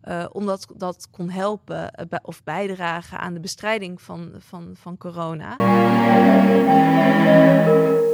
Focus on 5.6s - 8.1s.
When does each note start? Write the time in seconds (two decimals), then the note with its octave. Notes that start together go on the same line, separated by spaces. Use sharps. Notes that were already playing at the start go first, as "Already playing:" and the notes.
Already playing: A#2 G3 A#3 C#4 C#6
5.68 G#5
5.88 G#5
6.08 G5
6.28 E5
6.48 A#4
6.67 E3 G#3 C#4 G5
6.97 E5
7.26 D#5
7.47 C#5
7.67 A#4
7.86 A#4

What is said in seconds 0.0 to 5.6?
omdat dat kon helpen of bijdragen aan de bestrijding van, van, van corona.